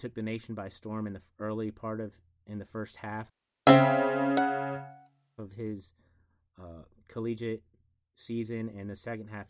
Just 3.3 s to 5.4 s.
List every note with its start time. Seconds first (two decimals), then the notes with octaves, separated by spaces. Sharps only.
3.67 C#3 C4 E5
4.37 F#5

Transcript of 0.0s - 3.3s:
took the nation by storm in the early part of in the first half